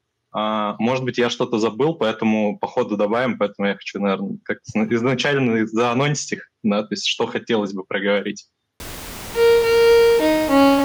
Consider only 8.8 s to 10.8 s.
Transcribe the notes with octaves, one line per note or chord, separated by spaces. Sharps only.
A#4
A#4
D#4
C#4